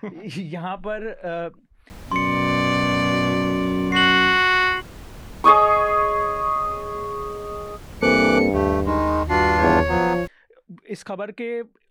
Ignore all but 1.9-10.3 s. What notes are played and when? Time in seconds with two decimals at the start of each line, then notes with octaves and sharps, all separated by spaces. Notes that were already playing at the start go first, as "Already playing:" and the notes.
2.11 F#2 B2 D5 C6 C#7
3.92 F#4 C7 F#7
5.44 G#4 C#5 D#5 C#6
8.02 G2 E3 A#3 C4 A4 D6 F#6 C#7
8.54 D#2 A3 G4
8.86 D#3 G#3 D#4
9.30 G2 D4 F4 F#4 C7
9.61 E2 C#5
9.89 F3 F#3 B3